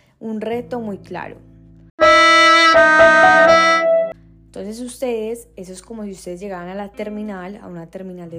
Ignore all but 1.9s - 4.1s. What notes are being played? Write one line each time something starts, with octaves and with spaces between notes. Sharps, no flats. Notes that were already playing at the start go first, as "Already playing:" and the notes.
E4 D#5
D#4 E5
E5
F#5
E4 E5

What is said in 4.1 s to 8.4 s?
entonces ustedes, eso es como si ustedes llegaran a la terminal, a una terminal de